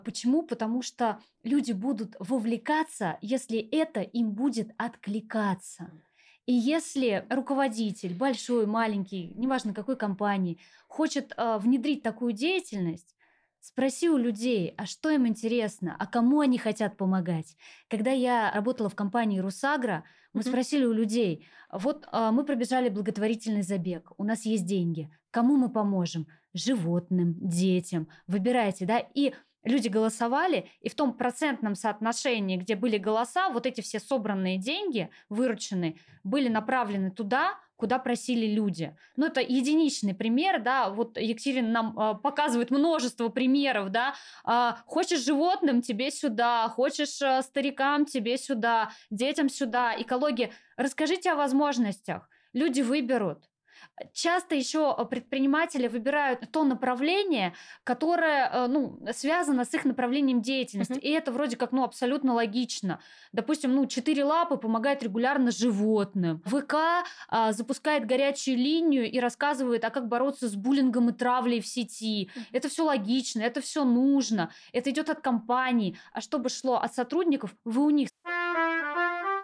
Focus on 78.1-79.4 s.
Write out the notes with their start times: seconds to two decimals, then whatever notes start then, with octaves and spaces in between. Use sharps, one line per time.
78.27 F4
78.55 E4
78.82 D4
78.95 F4
79.09 F4
79.23 G4